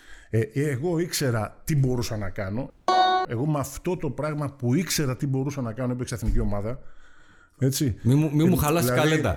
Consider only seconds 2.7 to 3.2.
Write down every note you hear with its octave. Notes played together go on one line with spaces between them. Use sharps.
F#4